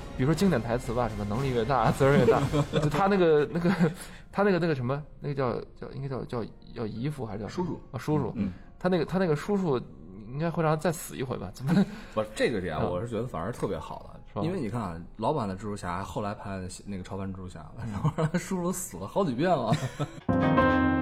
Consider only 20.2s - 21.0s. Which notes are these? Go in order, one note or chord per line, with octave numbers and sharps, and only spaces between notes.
G2 F3 C4
D#3 D#4
F2 D#3 C4 C5